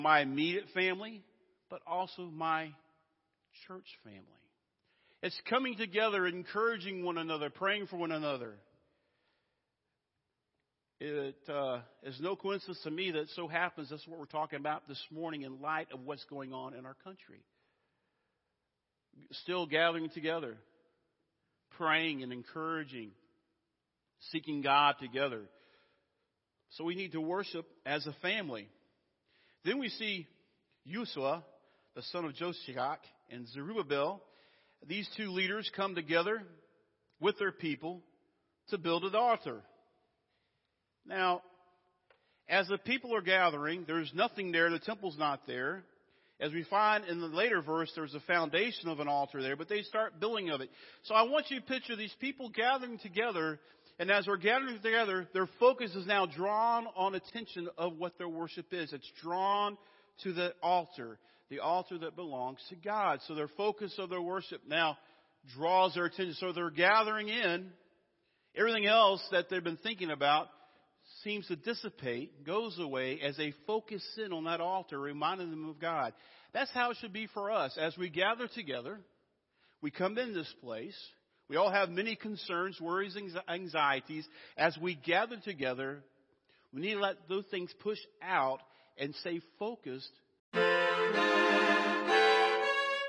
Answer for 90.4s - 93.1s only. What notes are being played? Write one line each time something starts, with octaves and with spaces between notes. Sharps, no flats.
F3 A4 B4
G#3 D#4 F4 C5 A5
F4 A4 B4 C#5 G5
C#5